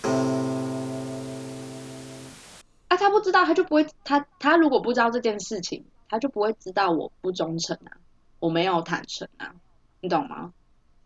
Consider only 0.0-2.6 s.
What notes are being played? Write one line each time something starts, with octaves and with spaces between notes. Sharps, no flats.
A2 C3